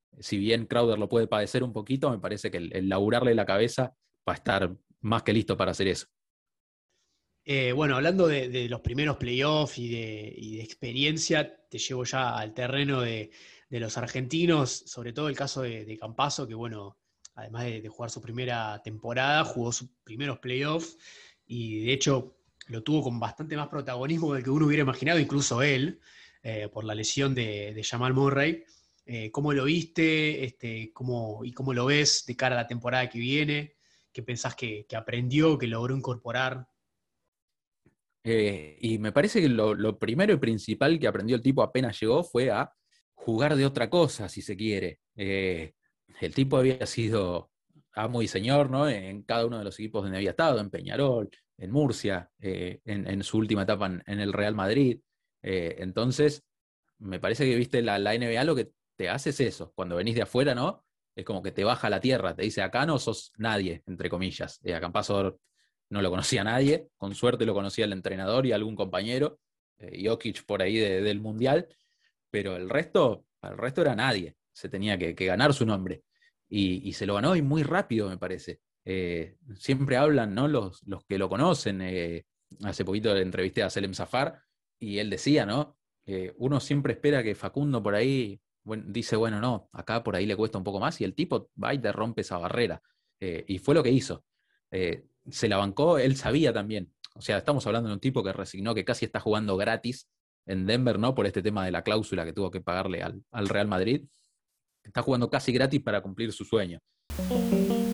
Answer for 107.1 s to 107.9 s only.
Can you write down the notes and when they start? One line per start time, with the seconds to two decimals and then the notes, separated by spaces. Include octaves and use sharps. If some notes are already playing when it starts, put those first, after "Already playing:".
Already playing: D2
107.19 F#3
107.31 B3
107.35 F#3 A#3
107.52 F#3 G3
107.70 A#3 G4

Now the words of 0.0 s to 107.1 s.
si bien Crowder lo puede padecer un poquito, me parece que el, laburarle la cabeza va a estar más que listo para hacer eso. Eh, bueno, hablando de, los primeros playoffs y de, experiencia, te llevo ya al terreno de, los argentinos, sobre todo el caso de, Campaso, que bueno, además de, jugar su primera temporada, jugó sus primeros playoffs y de hecho lo tuvo con bastante más protagonismo del que uno hubiera imaginado, incluso él, eh, por la lesión de, Jamal Murray. Eh, ¿Cómo lo viste este, cómo, y cómo lo ves de cara a la temporada que viene? ¿Qué pensás que, aprendió, que logró incorporar? Eh, y me parece que lo, primero y principal que aprendió el tipo apenas llegó fue a jugar de otra cosa, si se quiere. el tipo había sido amo y señor ¿no? en cada uno de los equipos donde había estado, en Peñarol, en Murcia, eh, en, su última etapa en, el Real Madrid. Eh, entonces, me parece que, viste, la, NBA lo que te hace es eso. Cuando venís de afuera, ¿no? Es como que te baja la tierra, te dice, acá no sos nadie, entre comillas. Eh, en no lo conocía nadie, con suerte lo conocía el entrenador y algún compañero, Jokic por ahí del Mundial, pero el resto, el resto era nadie, se tenía que, ganar su nombre. Y, y, se lo ganó y muy rápido, me parece. Eh, siempre hablan, ¿no? Los, los que lo conocen. Eh, hace poquito le entrevisté a Selem Zafar y él decía, ¿no? uno siempre espera que Facundo por ahí dice, bueno, no, acá por ahí le cuesta un poco más y el tipo va y te rompe esa barrera. Eh, y fue lo que hizo. se la bancó, él sabía también. O sea, estamos hablando de un tipo que resignó, que casi está jugando gratis en Denver, ¿no? Por este tema de la cláusula que tuvo que pagarle al, al Real Madrid. Está jugando casi gratis para cumplir su sueño.